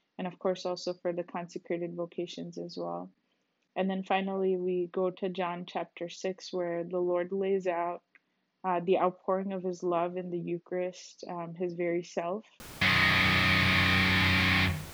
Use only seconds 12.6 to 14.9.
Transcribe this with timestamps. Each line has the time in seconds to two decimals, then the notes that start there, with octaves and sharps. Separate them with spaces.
12.82 F#2 D#3